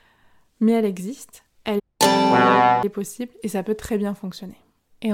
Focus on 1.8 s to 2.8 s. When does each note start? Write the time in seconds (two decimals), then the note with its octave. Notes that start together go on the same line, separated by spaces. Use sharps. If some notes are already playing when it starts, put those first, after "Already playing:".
2.01 F2 G3 A5
2.31 B2